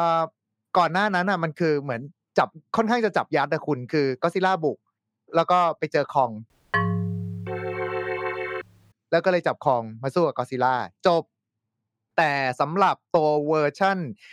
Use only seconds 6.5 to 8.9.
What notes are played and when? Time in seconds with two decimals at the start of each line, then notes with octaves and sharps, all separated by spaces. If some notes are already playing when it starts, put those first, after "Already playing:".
6.74 G#2 F3 C#6
7.47 F#4 A4 C5